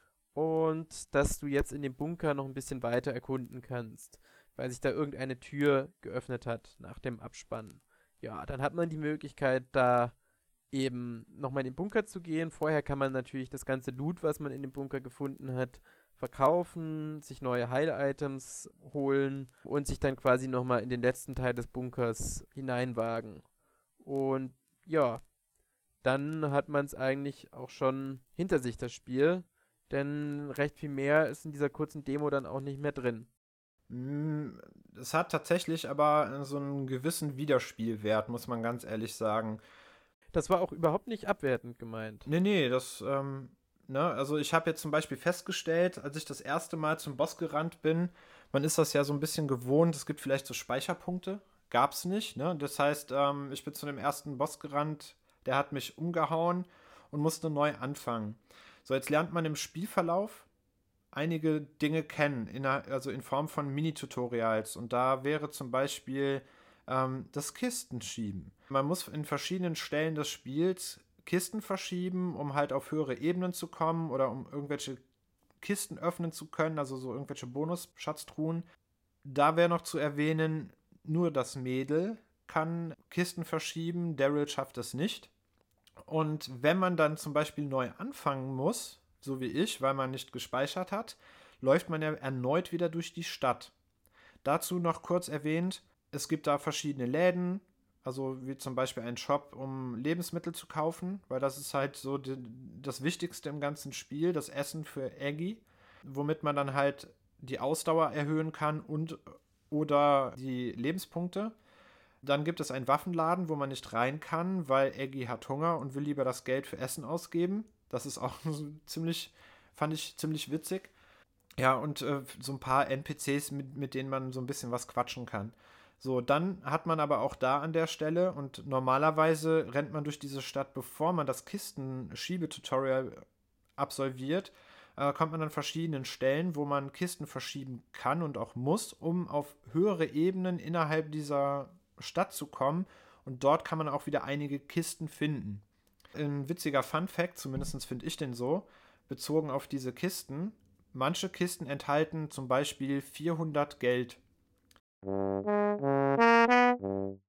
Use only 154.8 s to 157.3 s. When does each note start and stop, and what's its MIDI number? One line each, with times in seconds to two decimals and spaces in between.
155.05 155.39 43
155.45 155.74 56
155.81 156.17 49
156.17 156.48 58
156.48 156.71 59
156.81 157.10 43